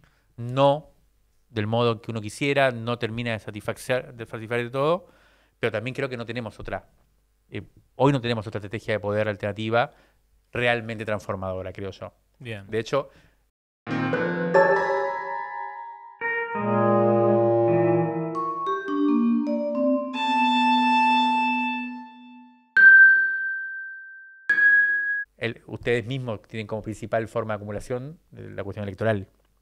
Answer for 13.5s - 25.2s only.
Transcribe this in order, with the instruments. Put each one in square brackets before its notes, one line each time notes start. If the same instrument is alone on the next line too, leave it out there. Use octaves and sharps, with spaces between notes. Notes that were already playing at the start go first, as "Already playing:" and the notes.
[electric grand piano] A#2 D#3 C4
[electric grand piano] F3 [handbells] B4 F#6
[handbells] G4 C#5 A5 [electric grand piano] G#5 E6 A6
[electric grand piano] G#5 A#5 B5
[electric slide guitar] A#4
[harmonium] A#2 [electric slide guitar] G#3
[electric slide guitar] E3
[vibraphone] C#6
G4
D4
A#3
D5
C4
[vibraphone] B3 [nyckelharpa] A5
[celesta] G6
G#6